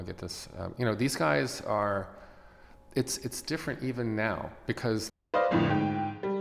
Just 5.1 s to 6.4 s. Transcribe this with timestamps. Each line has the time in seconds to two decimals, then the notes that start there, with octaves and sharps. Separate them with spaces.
5.34 B4 C5 D5 D#5 F5
5.51 G1 F2 A2 D3 F3
5.69 G#2 G5
6.23 G3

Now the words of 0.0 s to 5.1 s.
get this. Um, you know, these guys are. It's it's different even now because